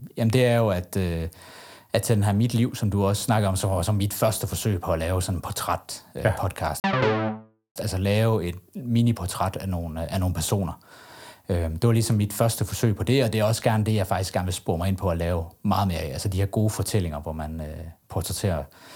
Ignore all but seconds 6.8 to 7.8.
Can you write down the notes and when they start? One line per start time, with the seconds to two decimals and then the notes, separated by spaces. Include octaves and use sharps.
6.84 G3
6.93 C3
7.02 A2